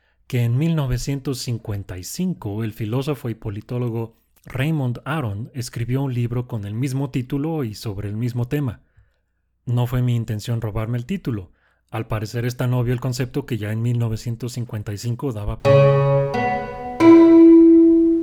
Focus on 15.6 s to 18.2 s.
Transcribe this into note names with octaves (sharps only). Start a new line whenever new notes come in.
C#3
B3
E4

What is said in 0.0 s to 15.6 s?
que en 1955 el filósofo y politólogo Raymond Aron escribió un libro con el mismo título y sobre el mismo tema. No fue mi intención robarme el título, al parecer es tan obvio el concepto que ya en 1955 daba